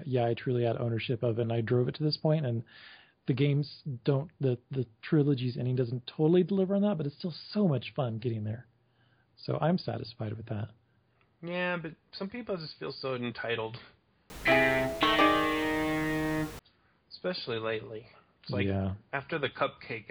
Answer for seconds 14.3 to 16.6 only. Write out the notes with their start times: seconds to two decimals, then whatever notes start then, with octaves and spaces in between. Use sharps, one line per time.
14.47 C3 E4 G#4
15.03 D#3 A3
15.18 D#4 G#4 D5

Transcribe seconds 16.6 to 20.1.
especially lately. It's like yeah, after the cupcake